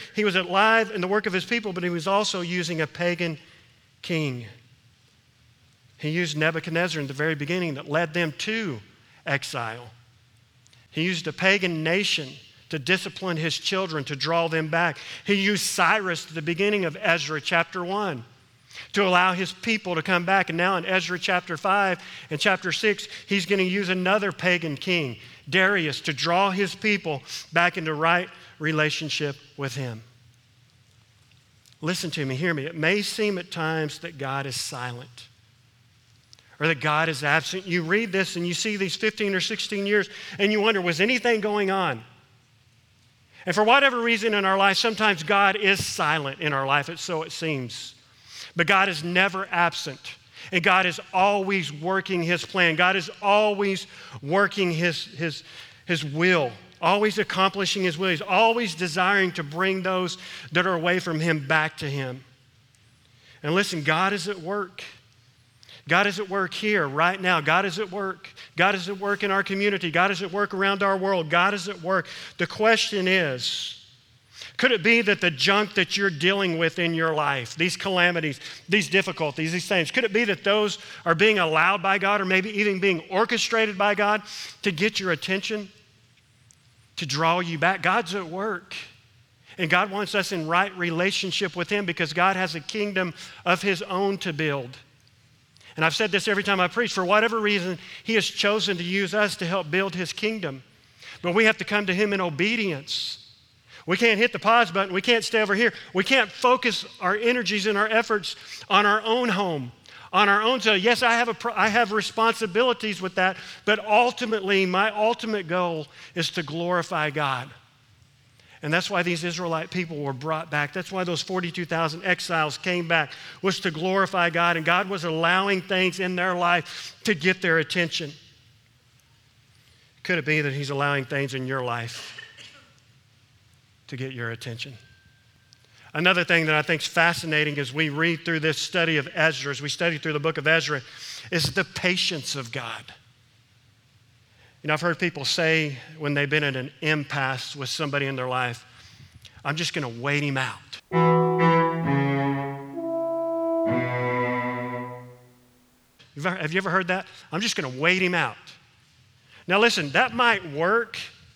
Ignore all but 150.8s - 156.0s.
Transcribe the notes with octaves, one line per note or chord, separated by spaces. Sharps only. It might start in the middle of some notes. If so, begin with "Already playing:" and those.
E3 F#4
E3
C#3
E4
B2